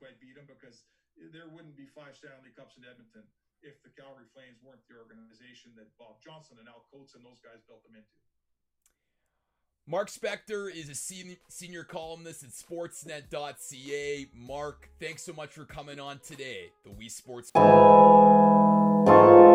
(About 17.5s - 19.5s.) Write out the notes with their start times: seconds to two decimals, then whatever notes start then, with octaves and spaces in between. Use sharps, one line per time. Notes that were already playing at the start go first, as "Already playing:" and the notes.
17.55 G#2 E3 E5 G#5
19.06 G#2 F4 A4 C#6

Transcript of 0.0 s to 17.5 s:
quite beat them because there wouldn't be five Stanley Cups in Edmonton if the Calgary Flames weren't the organization that Bob Johnson and Al Coates and those guys built them into. Mark Spector is a senior, senior columnist at sportsnet.ca. Mark, thanks so much for coming on today, the We Sports